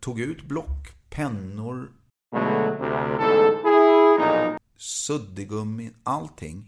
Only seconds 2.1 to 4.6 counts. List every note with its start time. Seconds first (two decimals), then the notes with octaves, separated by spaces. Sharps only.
2.33 C#2 B2 D3 F#3 G#3 A3
2.80 D2 C3
3.18 A1 E2 G#2 D3 A4
3.64 E4 G#4
4.16 B1 F2 A#2 D#4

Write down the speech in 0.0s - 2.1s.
Tog ut block, pennor,